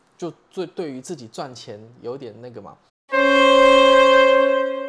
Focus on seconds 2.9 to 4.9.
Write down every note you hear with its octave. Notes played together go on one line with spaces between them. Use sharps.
C#4 C5